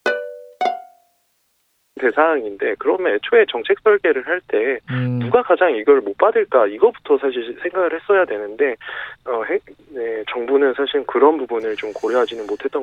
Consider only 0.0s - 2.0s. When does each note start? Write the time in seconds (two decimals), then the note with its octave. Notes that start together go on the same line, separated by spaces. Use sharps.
0.06 B4 D5
0.61 F5 F#5